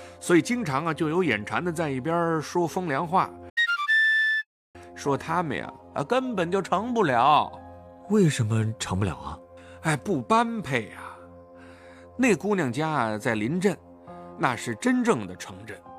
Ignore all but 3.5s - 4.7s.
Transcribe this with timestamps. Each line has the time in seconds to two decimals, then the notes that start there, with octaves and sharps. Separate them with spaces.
3.57 A#6
3.67 F6
3.78 D6
3.88 A6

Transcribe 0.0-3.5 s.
所以经常啊，就有眼馋的在一边说风凉话，